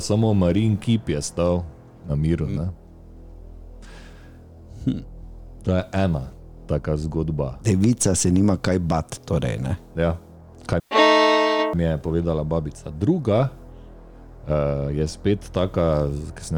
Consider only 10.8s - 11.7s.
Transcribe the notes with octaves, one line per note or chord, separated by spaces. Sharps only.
A3 D#4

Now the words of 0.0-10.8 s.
samo Marin Kip je stal na miru. Ne? To je ena taka zgodba. Devica se nima kaj bat, torej ne. Ja, kaj